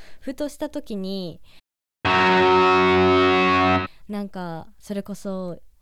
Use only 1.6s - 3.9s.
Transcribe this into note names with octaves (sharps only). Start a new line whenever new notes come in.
F#2 F#3